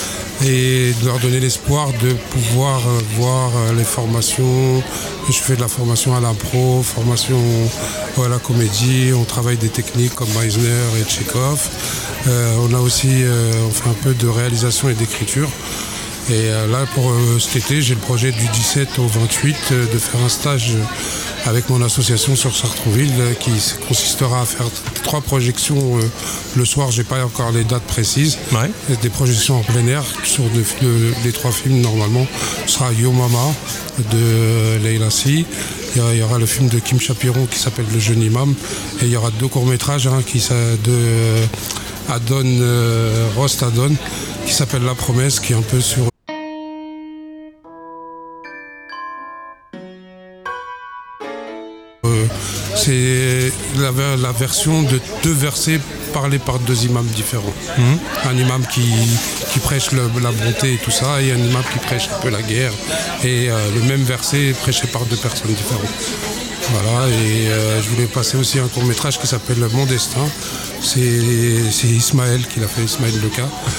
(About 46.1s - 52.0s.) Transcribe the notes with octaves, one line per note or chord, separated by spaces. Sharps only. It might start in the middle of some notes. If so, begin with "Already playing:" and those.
D#4
E3 E4
D4 G6 A6 D7
C6 G#6
C#4
F#3
B4 B5 C#6 F#6 G6
A#3 C#4 D4 G#4 A4
E4 A4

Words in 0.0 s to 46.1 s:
et de leur donner l'espoir de pouvoir euh, voir euh, les formations. Je fais de la formation à l'impro, formation à la comédie, on travaille des techniques comme Meisner et Tchekhov. Euh, on a aussi euh, on fait un peu de réalisation et d'écriture. Et euh, là, pour euh, cet été, j'ai le projet du 17 au 28 euh, de faire un stage avec mon association sur Sartrouville qui consistera à faire trois projections le soir. J'ai pas encore les dates précises. Ouais. Des projections en plein air sur de- de- les trois films normalement. Ce sera Yo Mama de Leila Si. Il y aura- le film de Kim Chapiron qui s'appelle Le jeune imam. Et il y aura deux courts-métrages hein, qui, de Adon, euh, Rost Adon, qui s'appelle La Promesse, qui est un peu sur.